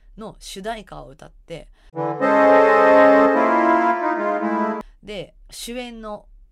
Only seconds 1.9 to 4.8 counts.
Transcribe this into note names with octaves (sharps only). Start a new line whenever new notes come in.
D3 E3
G#3 C#4 A4 C5 D#5
A#3 E4 F4
D#4
G#3 F4
G#3 A3 E4